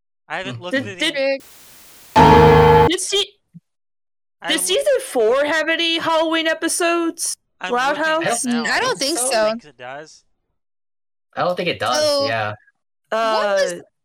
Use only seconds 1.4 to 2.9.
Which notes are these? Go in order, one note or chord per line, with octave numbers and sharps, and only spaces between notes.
G#1 D#2 A3 A5 A#5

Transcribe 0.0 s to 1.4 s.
I haven't looked Did, at did, it.